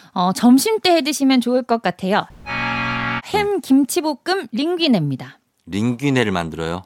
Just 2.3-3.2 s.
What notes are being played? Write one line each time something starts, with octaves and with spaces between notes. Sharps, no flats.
B2 F#3 A#3 C#4 G#5